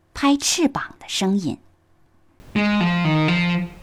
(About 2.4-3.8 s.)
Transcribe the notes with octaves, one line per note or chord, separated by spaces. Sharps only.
G#3
F3
D#3
F3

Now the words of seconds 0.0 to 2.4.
拍翅膀的声音。